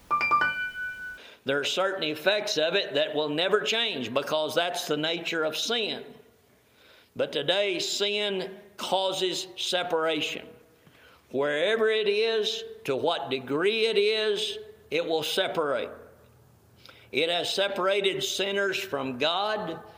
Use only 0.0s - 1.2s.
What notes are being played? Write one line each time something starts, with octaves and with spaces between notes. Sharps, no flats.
D6
D7
D6
F#6